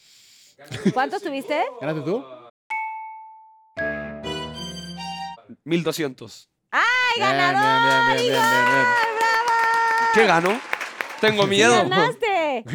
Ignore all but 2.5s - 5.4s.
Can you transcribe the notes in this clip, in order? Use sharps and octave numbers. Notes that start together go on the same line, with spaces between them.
A5 C#7
D2 E5 G#6
D#2 B4 F#6
F3 G6
G5 A#5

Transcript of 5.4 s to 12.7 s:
1200. ¡Ay, Bien, ganador! bien, bien, bien, bien, bien, ¿Qué gano? Tengo miedo. ¡Ganaste!